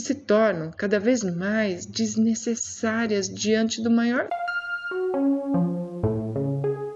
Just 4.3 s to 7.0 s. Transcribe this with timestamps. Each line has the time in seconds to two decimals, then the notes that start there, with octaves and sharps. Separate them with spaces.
4.31 F5
4.48 F6
4.91 F#4
5.14 C#4
5.54 F3
6.03 A2
6.36 C#3
6.64 G#4